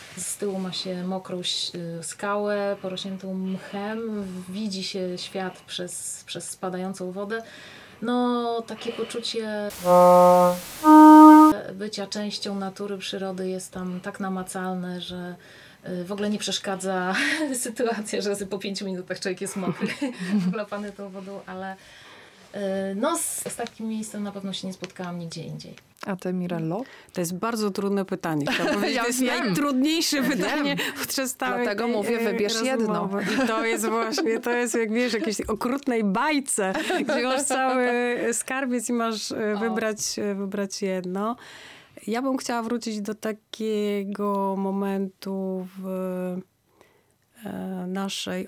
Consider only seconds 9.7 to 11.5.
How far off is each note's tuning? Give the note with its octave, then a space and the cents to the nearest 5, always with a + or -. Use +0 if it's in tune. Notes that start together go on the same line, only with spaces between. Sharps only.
F3 +40
D#4 -20